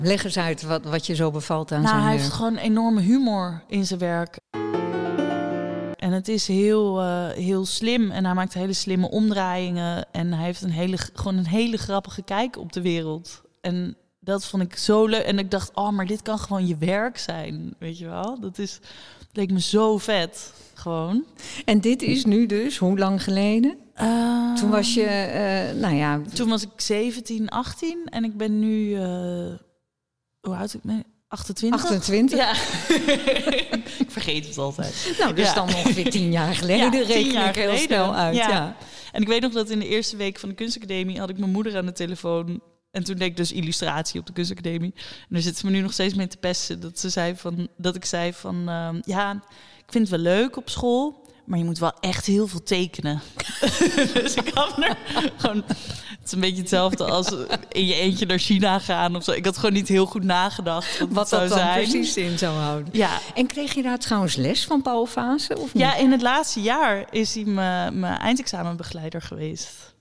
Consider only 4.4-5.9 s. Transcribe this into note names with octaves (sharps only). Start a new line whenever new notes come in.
A2 G#4
F3 A4
A2 F#4
F4
F3
D4
A2 F4
F3
A2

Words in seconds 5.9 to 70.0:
En het is heel, eh, heel slim. En hij maakt hele slimme omdraaiingen. En hij heeft een hele, gewoon een hele grappige kijk op de wereld. En dat vond ik zo leuk. En ik dacht, oh, maar dit kan gewoon je werk zijn. Weet je wel? Dat is, dat leek me zo vet. Gewoon. En dit is nu dus, hoe lang geleden? Eh, Toen was je, eh, nou ja, Toen was ik 17, 18 en ik ben nu. eh, hoe oud ik ben? 28? 28. Ja. ik vergeet het altijd. Nou, dus Ja. dan ongeveer tien jaar geleden. Ja, tien reken jaar ik heel geleden. snel uit. Ja. Ja. En ik weet nog dat in de eerste week van de kunstacademie had ik mijn moeder aan de telefoon. En toen deed ik dus illustratie op de kunstacademie. En daar zit ze me nu nog steeds mee te pesten. Dat, ze zei van, dat ik zei van, ehm, ja, ik vind het wel leuk op school. Maar je moet wel echt heel veel tekenen. dus ik had er gewoon... Is een beetje hetzelfde als in je eentje naar China gaan of zo. Ik had gewoon niet heel goed nagedacht wat, Wat het zou dat dan zijn. precies in zou houden. Ja, En kreeg je daar trouwens les van Paul Fase? Of niet? ja, in het laatste jaar is hij mijn eindexamenbegeleider geweest.